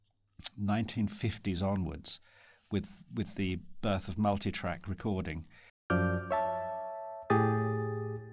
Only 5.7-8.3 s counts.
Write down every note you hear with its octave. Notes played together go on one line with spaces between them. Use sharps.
F#2 F3 D5 D6 F6 G6
C#5 E5 A5
A2 G4 G#4 D#6 A6